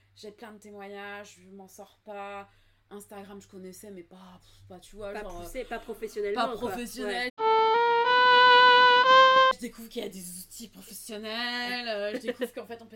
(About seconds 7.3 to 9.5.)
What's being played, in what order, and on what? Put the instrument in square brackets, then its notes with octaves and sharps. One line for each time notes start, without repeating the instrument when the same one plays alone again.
[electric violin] A4
A#4
B4
C5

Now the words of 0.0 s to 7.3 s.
j'ai plein de témoignages, je m'en sors pas. Instagram, je connaissais, mais pas, pas tu vois, Pas genre. euh, poussé, pas professionnellement. pas professionnel, Ouais.